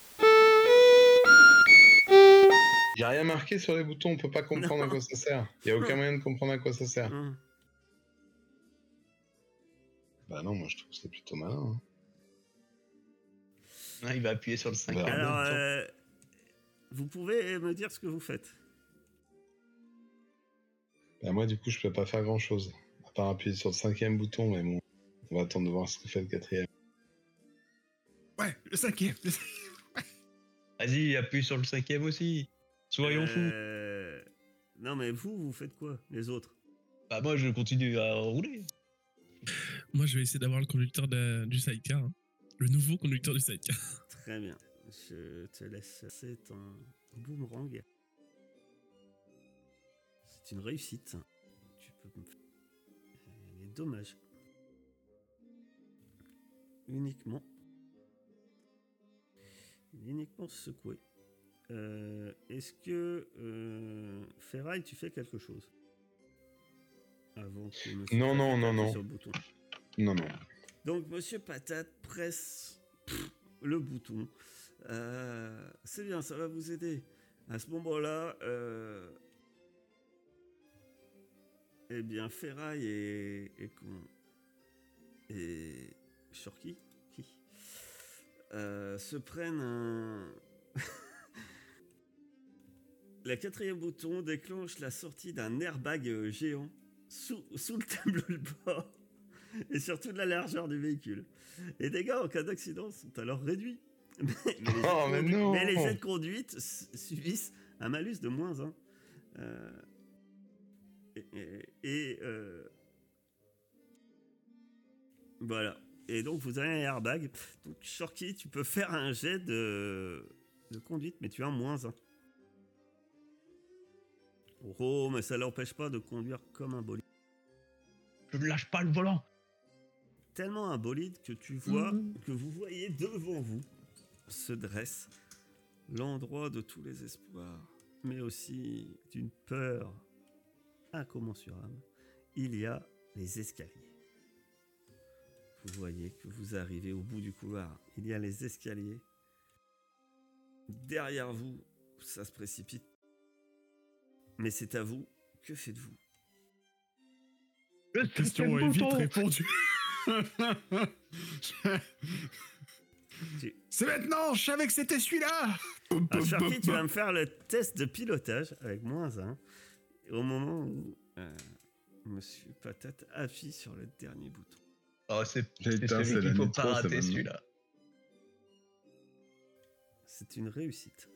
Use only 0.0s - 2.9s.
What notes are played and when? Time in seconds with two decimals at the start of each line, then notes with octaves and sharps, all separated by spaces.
0.21 A4
0.68 B4
1.27 F6
1.68 C#7
2.09 G4
2.52 A#5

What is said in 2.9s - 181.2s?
Il a rien marqué sur les boutons, on peut pas comprendre à quoi ça sert. Il y a aucun moyen de comprendre à quoi ça sert. Hein. Bah non, moi je trouve que c'est plutôt malin. hein. Il va appuyer sur le 5. Bah, Alors, euh, vous pouvez me dire ce que vous faites. Bah, moi du coup je peux pas faire grand chose. À part appuyer sur le cinquième bouton, mais bon, on va attendre de voir ce que fait le quatrième. Ouais, le cinquième. Vas-y, appuie sur le cinquième aussi. Soyons fous. Euh, Non, mais vous, vous faites quoi, les autres? Bah moi je continue à rouler. Moi, je vais essayer d'avoir le conducteur de- du sidecar. hein. Le nouveau conducteur du sidecar. Très bien. Je te laisse. C'est un boomerang. C'est une réussite. Tu peux. me faire- Les dommages. Uniquement. Uniquement secoué. Euh, Est-ce que euh, Ferraille, tu fais quelque chose avant que Monsieur Non, non, Patate non, non. sur le bouton? Non, non. Donc, Monsieur Patate presse pff, le bouton. Euh, c'est bien, ça va vous aider. À ce moment-là, eh bien, Ferraille et, et et Shorky euh, se prennent un. La quatrième bouton déclenche la sortie d'un airbag euh, géant sous, sous le tableau de bord et sur toute la largeur du véhicule. Les dégâts en cas d'accident sont alors réduits. Mais, mais les, Oh, de mais conduite- non mais les jets de conduite s- subissent un malus de moins 1. et et- et, euh, voilà. Et donc vous avez un airbag. Donc Shorky, tu peux faire un jet de, de conduite, mais tu as un moins 1. Oh, mais ça l'empêche pas de conduire comme un bolide. Je ne lâche pas le volant. Tellement un bolide que tu vois, Mhm. que vous voyez devant vous se dresse l'endroit de tous les espoirs, mais aussi d'une peur incommensurable. Il y a les escaliers. Vous voyez que vous arrivez au bout du couloir. Il y a les escaliers. Derrière vous, ça se précipite. Mais c'est à vous. Que faites-vous? Le Question est vite répondue. Tu- C'est maintenant, je savais que c'était celui-là Ah, Sharky, tu vas me faire le test de pilotage avec moins 1. Au moment où euh, Monsieur Patate appuie sur le dernier bouton. Oh, c'est celui qu'il faut pas rater celui-là. C'est une réussite.